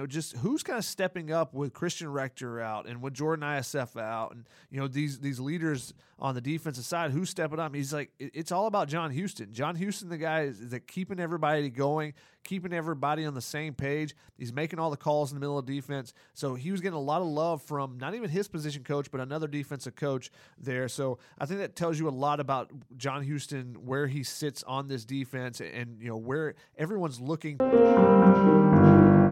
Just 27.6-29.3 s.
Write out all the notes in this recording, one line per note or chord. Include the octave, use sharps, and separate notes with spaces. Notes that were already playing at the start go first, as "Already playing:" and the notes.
Already playing: C4
A#3
G3
G3
D#3
G1
D#3